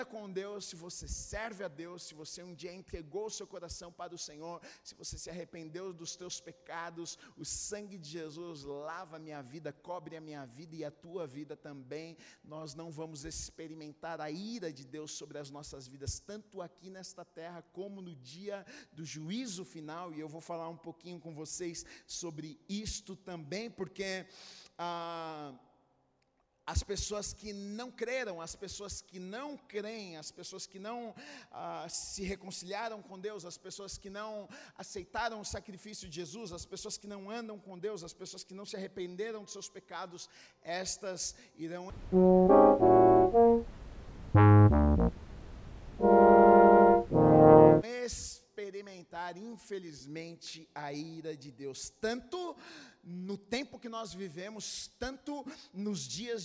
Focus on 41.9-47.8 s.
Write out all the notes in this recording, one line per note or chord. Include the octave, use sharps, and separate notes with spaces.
F#3
G#3 C4 C#4 D#4 G4
A#2 G3 C#4 E4 F#4
A#3
G#2
D2
A#1
G3 G#3 F4 A#4
F2 A#2 D#3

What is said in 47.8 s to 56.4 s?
experimentar, infelizmente, a ira de Deus, tanto no tempo que nós vivemos, tanto nos dias